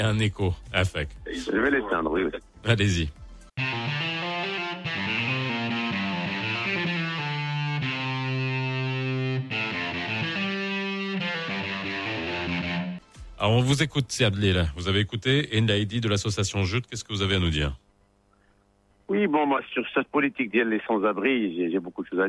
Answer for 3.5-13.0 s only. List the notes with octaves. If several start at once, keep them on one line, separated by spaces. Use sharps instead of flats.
C3
A#2
D3
E3
F3
G3
F3
E3
G2
A2
A#2
C3
A#2
A#2
G2
F2
G2
A2
A#2
G3
F3
F3
E3
D3
C3
A2
F2
F2
A2
E3
G3
F3
E3
G2
G2
G2
A2
E2
F2
F2
F2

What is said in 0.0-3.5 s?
a un écho. Afek. Je vais l'éteindre, oui. Allez-y.